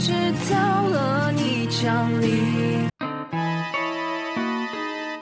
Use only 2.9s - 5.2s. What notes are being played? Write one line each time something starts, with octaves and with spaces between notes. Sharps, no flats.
D3 C4 D#4
E3 D#5 G#5 A5 B5
E4 C#5
A#3 F#4
D#4 G#4